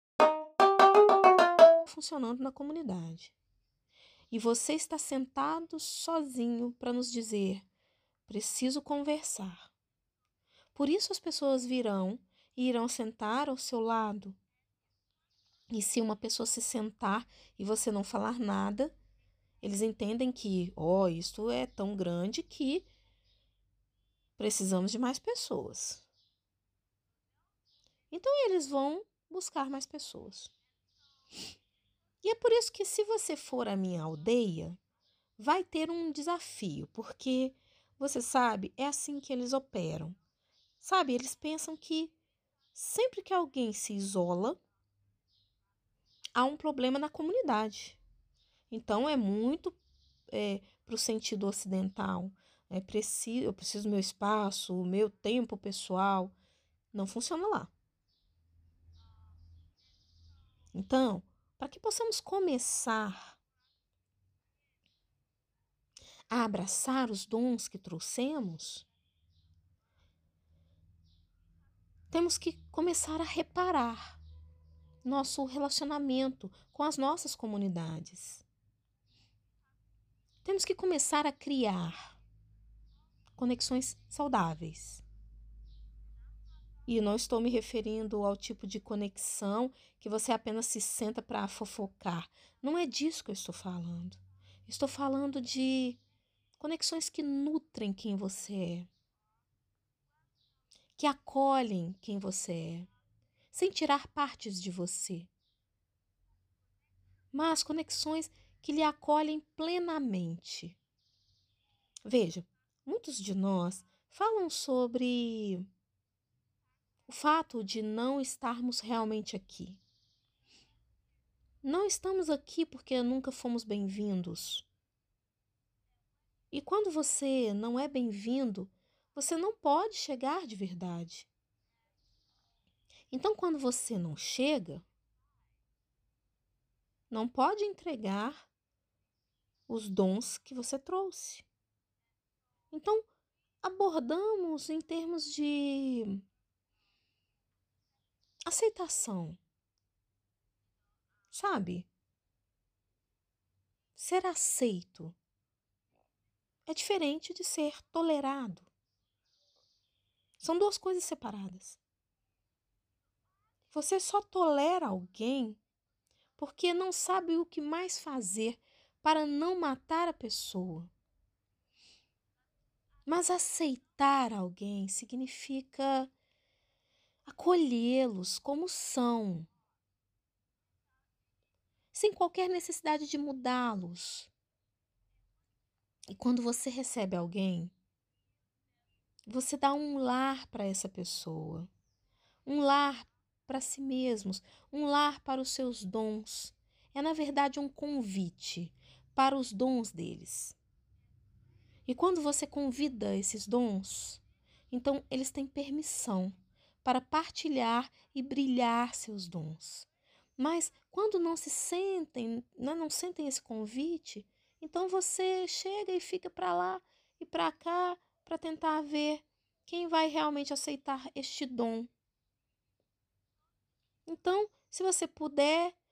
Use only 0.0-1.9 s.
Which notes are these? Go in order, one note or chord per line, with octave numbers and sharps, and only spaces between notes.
D#4
G4
G4
G#4
G4
F#4
F4
E4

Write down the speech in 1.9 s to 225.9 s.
funcionando na comunidade. E você está sentado sozinho para nos dizer: preciso conversar. Por isso as pessoas virão e irão sentar ao seu lado. E se uma pessoa se sentar e você não falar nada, eles entendem que, ó, oh, isto é tão grande que precisamos de mais pessoas. Então eles vão buscar mais pessoas. E é por isso que se você for à minha aldeia, vai ter um desafio, porque você sabe, é assim que eles operam. Sabe, eles pensam que sempre que alguém se isola, há um problema na comunidade. Então é muito é, para o sentido ocidental. É preciso, eu preciso do meu espaço, o meu tempo pessoal. Não funciona lá. Então, para que possamos começar a abraçar os dons que trouxemos, temos que começar a reparar nosso relacionamento com as nossas comunidades. Temos que começar a criar conexões saudáveis. E não estou me referindo ao tipo de conexão que você apenas se senta para fofocar. Não é disso que eu estou falando. Estou falando de conexões que nutrem quem você é, que acolhem quem você é, sem tirar partes de você. Mas conexões que lhe acolhem plenamente. Veja, muitos de nós falam sobre o fato de não estarmos realmente aqui. Não estamos aqui porque nunca fomos bem-vindos. E quando você não é bem-vindo, você não pode chegar de verdade. Então, quando você não chega, não pode entregar os dons que você trouxe. Então, abordamos em termos de aceitação. Sabe? Ser aceito é diferente de ser tolerado. São duas coisas separadas. Você só tolera alguém porque não sabe o que mais fazer para não matar a pessoa. Mas aceitar alguém significa acolhê-los como são, sem qualquer necessidade de mudá-los. E quando você recebe alguém, você dá um lar para essa pessoa, um lar para si mesmos, um lar para os seus dons. É, na verdade, um convite para os dons deles. E quando você convida esses dons, então eles têm permissão para partilhar e brilhar seus dons. Mas quando não se sentem, não, né, não sentem esse convite, então você chega e fica para lá e para cá para tentar ver quem vai realmente aceitar este dom. Então, se você puder